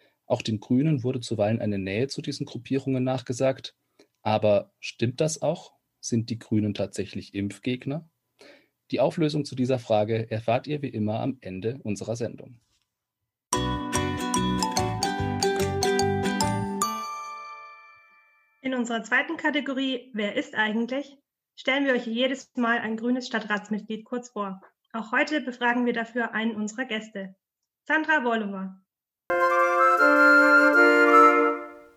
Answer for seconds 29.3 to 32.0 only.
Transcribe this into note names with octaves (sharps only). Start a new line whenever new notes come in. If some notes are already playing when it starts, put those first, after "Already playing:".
Already playing: F4 C5
C6
D6
D6
E6
D4 A4 C5 F6
F6
D4 F4 A#4 F6
D6
E6